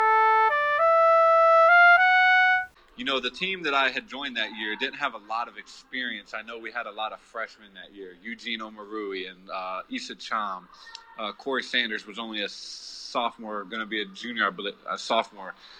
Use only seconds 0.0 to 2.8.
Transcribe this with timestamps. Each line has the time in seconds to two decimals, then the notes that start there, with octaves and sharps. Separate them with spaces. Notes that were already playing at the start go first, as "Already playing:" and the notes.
Already playing: A4
0.50 D5
0.79 E5
1.69 F5
1.98 F#5